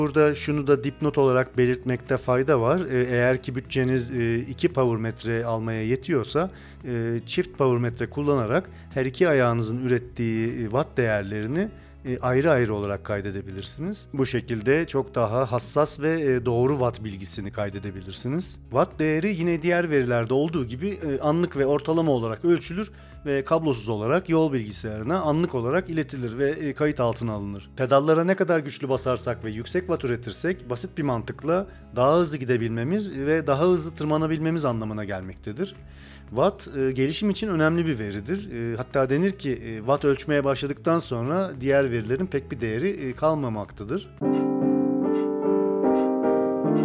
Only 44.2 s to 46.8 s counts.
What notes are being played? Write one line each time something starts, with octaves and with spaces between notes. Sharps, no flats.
D3 G3 C4
D3 G3 C4
G3 D4 A4
G3 D4 A4
C4 D#4 G4 A#4
C4 D#4 G4 A#4
D#3 A3 D4 F4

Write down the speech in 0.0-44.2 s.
burada şunu da dipnot olarak belirtmekte fayda var. E, eğer ki bütçeniz e, iki power metre almaya yetiyorsa e, çift power metre kullanarak her iki ayağınızın ürettiği e, watt değerlerini e, ayrı ayrı olarak kaydedebilirsiniz. Bu şekilde çok daha hassas ve e, doğru watt bilgisini kaydedebilirsiniz. Watt değeri yine diğer verilerde olduğu gibi e, anlık ve ortalama olarak ölçülür ve kablosuz olarak yol bilgisayarına anlık olarak iletilir ve kayıt altına alınır. Pedallara ne kadar güçlü basarsak ve yüksek watt üretirsek basit bir mantıkla daha hızlı gidebilmemiz ve daha hızlı tırmanabilmemiz anlamına gelmektedir. Watt e, gelişim için önemli bir veridir. E, hatta denir ki e, watt ölçmeye başladıktan sonra diğer verilerin pek bir değeri e, kalmamaktadır.